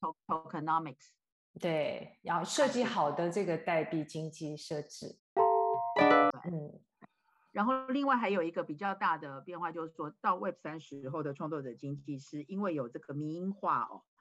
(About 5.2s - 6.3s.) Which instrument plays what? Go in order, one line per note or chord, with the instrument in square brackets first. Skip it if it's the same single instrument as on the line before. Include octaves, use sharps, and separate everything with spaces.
[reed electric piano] G4 A4 [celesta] F5 A#5 C6
[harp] D4 D5 B5 [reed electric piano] G#4 D#5 F#5
[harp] B4 [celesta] F5 E6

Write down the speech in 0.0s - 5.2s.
tokenomics。对，然后设计好的这个代币经济设置。